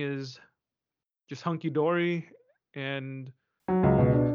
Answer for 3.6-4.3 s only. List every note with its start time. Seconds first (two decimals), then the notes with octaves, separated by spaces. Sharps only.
3.68 F#3
3.83 C#2
3.98 B2
4.13 D4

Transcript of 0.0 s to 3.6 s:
is just hunky dory and